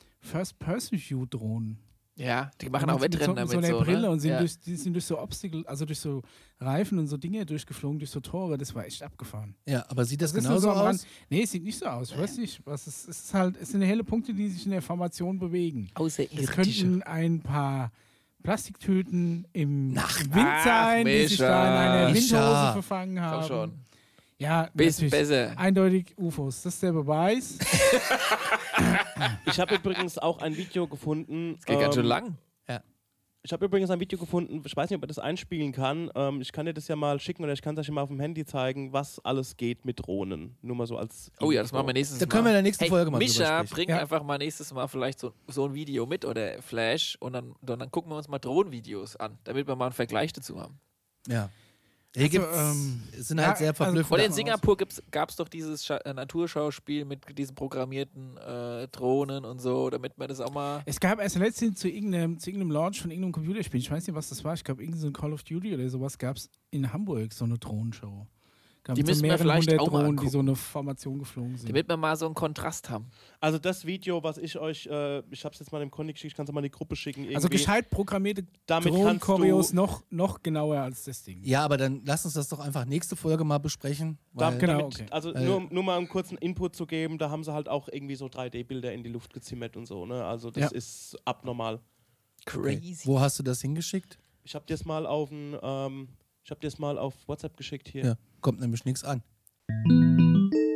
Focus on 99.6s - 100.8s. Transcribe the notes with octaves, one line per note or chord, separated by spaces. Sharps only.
A2
E3 B3
A2
E3 B3
G3
D#4 A4